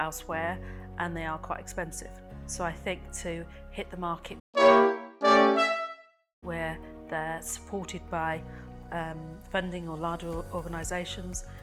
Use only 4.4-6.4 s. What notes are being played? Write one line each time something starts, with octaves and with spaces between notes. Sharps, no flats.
A#3 E4 G4 C#5
A3 C#4 G4 D5
E5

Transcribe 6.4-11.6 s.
where they're supported by um, funding or larger organisations,